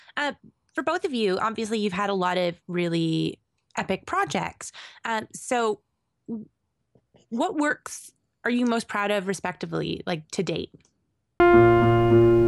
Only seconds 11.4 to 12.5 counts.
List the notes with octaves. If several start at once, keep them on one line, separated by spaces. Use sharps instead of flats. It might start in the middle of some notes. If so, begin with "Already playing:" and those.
Already playing: F4
A#2
A#2
A#2